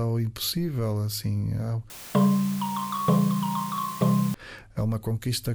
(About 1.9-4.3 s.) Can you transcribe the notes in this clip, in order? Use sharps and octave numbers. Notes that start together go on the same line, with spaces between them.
C#3 G3 C6
A#5
C6
C#6
C#3 E3 G3 C6
C6
A#5
C6
C#6
C6
C3 E3 G3 C6